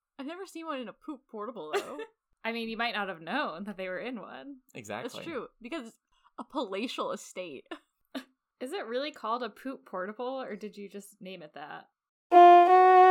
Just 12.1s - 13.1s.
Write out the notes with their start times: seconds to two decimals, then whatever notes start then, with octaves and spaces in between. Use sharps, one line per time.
12.33 F4
12.69 F#4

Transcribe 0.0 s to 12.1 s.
I've never seen one in a poop portable though. I mean, you might not have known that they were in one. Exactly. That's true because it's a palatial estate. Is it really called a poop portable, or did you just name it that?